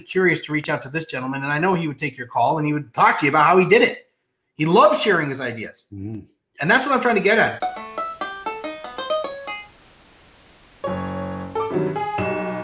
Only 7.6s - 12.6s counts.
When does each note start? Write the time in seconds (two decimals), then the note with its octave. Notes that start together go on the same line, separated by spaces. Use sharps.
7.62 F#5
7.76 A3
7.98 E5
8.21 G4
8.46 A4
8.64 D#4
8.84 B3
8.98 C5
9.10 D#5
9.24 C#5
9.47 G#4
10.84 F#1 C#5
11.55 A4 D6
11.70 G2 C3 D#3 F#3
11.96 G#4
12.18 B1 G3 E7